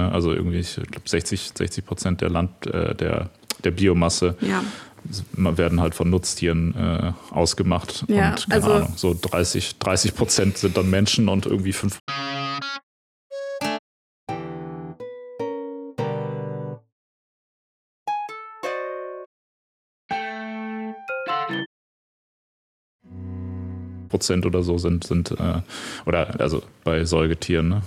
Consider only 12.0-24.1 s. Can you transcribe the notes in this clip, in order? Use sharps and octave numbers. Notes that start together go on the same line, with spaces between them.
C#3
C#4
C#5
A3 D4 G#5
E2 D3 E3 G4 G5
B4
C#4 A#4
B2 D3 G3 B3 G4 A#4
G#5
A4
F#4 C5 D5 D#5
A3 G5
C5 F6 D#7
A4 F5 F#5 C6 E6
C#3 G3 E4 A6 G7
F#2 B3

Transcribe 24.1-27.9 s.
Prozent oder so sind, sind äh, oder also bei Säugetieren, ne?